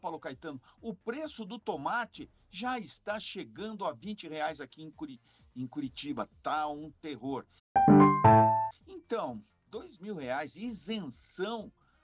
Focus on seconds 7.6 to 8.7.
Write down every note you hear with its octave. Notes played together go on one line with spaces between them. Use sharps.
G5
D3 G3
C6
A2 A5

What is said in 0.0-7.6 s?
Paulo Caetano. O preço do tomate já está chegando a 20 reais aqui em, em Curitiba. Tá um terror.